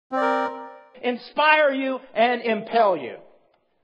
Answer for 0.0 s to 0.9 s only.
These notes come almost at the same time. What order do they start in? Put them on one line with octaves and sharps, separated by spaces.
C4 D5 A#4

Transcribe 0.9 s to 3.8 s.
inspire you, and impel you.